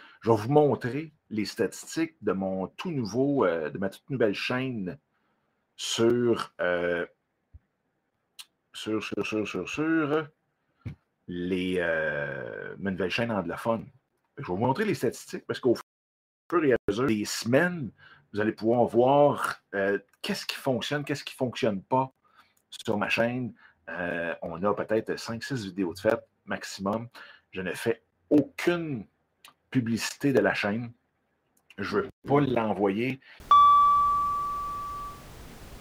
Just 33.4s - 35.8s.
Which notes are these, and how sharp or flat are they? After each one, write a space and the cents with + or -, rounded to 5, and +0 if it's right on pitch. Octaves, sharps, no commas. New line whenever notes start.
D6 -30